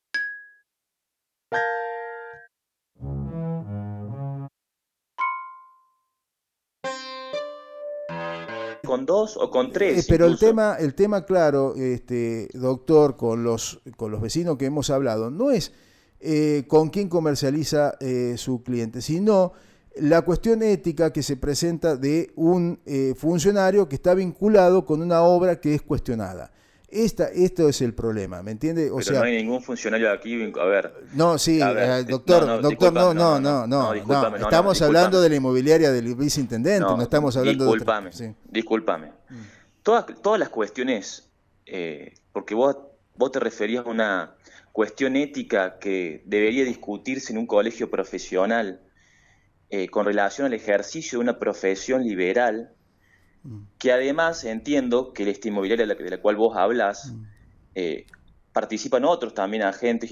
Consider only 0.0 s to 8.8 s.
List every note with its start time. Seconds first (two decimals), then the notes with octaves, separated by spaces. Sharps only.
0.14 G#6
1.52 A#4 F5 A5 G6 G#6 A#6
3.01 C#2
3.30 E3
3.67 G#2
4.12 C#3
5.18 B5 C6 F6 C#7
6.84 C4
7.33 D5
8.09 E2
8.48 A2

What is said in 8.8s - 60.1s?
con dos o con tres. pero el tema, el tema, claro, este, doctor, con los, con los vecinos que hemos hablado, no es eh, con quién comercializa eh, su cliente, sino la cuestión ética que se presenta de un eh, funcionario que está vinculado con una obra que es cuestionada. Esta, esto es el problema, ¿me entiende? O Pero no hay ningún funcionario aquí, a ver. No, sí, eh, doctor, no, doctor, no, no, no, no, estamos hablando de la inmobiliaria del viceintendente, no, estamos hablando de... Sí. Discúlpame, mm. todas, todas las cuestiones, eh, porque vos, vos te referías a una cuestión ética que debería discutirse en un colegio profesional eh, con relación al ejercicio de una profesión liberal, que además entiendo que el inmobiliaria de la, cual vos hablas, mm. eh, participan otros también agentes